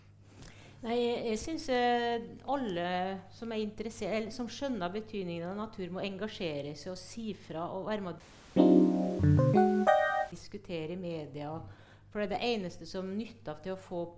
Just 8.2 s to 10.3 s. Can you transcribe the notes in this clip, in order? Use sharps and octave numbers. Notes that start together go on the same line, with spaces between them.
F#3 C4 D4 D#4 F4 G4
F#2 D3
B2 D3 C5
G#3 F#4 F#5
D5 D#5 F#5 G5 G6 A#6